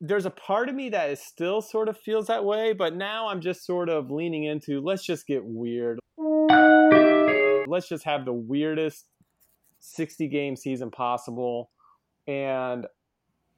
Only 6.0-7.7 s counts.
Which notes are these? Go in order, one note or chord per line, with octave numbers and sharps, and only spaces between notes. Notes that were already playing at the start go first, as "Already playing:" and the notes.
D#4
F#5 F#6
G4 E5
G#4 C#5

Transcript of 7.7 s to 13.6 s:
Let's just have the weirdest 60 game season possible. And